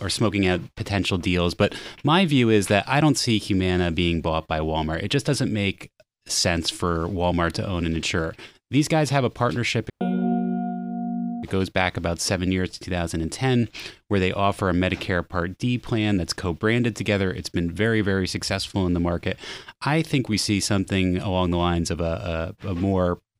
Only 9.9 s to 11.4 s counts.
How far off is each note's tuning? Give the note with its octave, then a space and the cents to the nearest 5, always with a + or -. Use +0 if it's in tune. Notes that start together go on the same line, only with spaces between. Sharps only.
F#3 +0 A#3 +30 F5 +40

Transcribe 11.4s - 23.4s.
It goes back about seven years to 2010, where they offer a Medicare Part D plan that's co branded together. It's been very, very successful in the market. I think we see something along the lines of a, a, a more